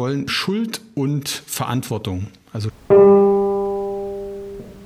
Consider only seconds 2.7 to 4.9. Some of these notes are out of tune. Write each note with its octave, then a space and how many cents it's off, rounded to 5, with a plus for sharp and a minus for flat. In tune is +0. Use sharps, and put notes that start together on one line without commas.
G3 +25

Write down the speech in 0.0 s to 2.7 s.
wollen, Schuld und Verantwortung. Also